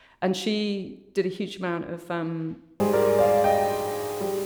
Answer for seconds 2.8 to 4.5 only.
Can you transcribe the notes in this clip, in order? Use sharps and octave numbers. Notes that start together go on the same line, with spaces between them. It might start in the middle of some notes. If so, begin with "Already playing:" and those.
Already playing: G#2 G3 G#4 C5
A#4 D5
D5 F5
D#5 G5
G3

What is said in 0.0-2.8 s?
And she did a huge amount of um,